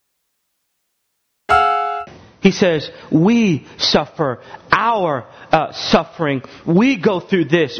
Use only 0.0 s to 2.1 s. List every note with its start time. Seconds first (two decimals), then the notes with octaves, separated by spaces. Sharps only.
1.49 G#4 F5 F#5 E6 F6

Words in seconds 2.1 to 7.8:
He says, we suffer our uh, suffering. We go through this.